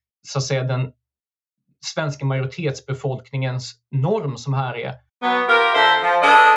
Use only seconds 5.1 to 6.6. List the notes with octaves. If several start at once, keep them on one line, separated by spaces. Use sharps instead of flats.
F#3 B3
F4 G4 A#4
D3 C5 E5
F3
D4 G#4 A4 B4 D#5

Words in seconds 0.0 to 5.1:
så att säga den svenska majoritetsbefolkningens norm som här är,